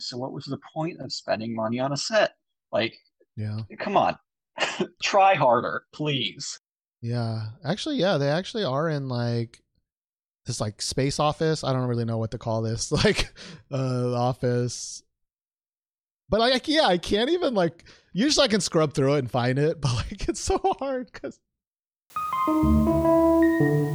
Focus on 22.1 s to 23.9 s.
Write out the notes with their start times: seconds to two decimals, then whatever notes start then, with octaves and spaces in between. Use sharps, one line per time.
22.16 D#6
22.33 C6
22.48 D#4
22.63 D2
22.87 E4
23.05 E4
23.42 A#6
23.60 D3